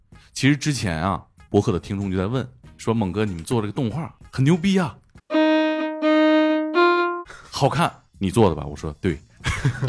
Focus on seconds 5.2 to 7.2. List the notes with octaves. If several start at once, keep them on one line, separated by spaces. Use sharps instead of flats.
D#4
D#4
F4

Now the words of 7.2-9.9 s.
好看，你做的吧？”我说：“对。